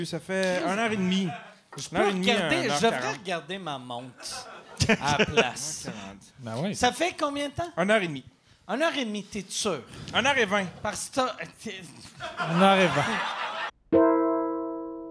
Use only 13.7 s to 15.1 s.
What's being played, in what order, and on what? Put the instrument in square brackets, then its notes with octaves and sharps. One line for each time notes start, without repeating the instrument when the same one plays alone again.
[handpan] E4 A#4 C5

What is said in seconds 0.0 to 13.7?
Ça fait une heure et demie. Je, peux regarder, je devrais regarder ma montre à la place. Ben oui. Ça fait combien de temps? Une heure et demie. Une heure et demie, t'es sûr? Une heure et vingt. Parce que t'as- t'es- On arrive.